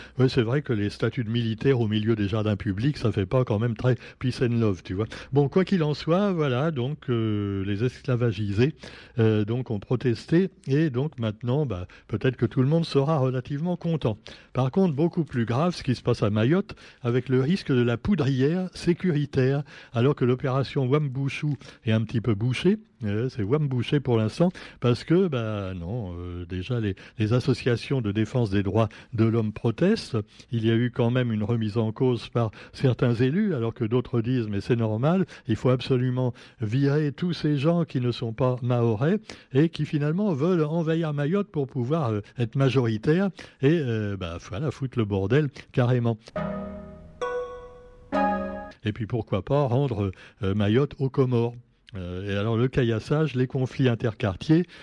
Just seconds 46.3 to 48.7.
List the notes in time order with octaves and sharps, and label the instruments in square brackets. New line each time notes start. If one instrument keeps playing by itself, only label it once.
[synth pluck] D#2 E3 G3 [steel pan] D#5
[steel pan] B4 [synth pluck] C#6
[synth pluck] D2 G3 C#5 [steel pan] C#4 D#5 G#5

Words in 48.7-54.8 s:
Et puis pourquoi pas rendre Mayotte aux Comores. Euh, et alors le caillassage, les conflits interquartiers,